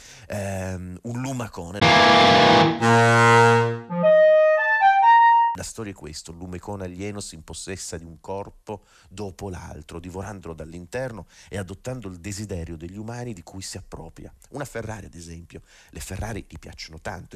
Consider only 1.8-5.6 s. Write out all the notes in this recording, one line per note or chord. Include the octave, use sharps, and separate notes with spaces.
E3 A#3
A#2
F3
D#5
A5
G5
A#5